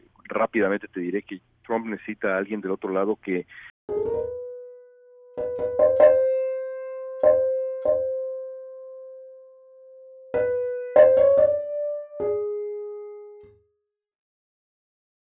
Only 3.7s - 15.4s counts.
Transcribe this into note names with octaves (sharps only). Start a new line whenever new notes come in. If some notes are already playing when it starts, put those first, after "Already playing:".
G#4
A4
A#4
B4
B4
B4
C5
C5
C5
C5
B4
C5
C#5
D5
G#4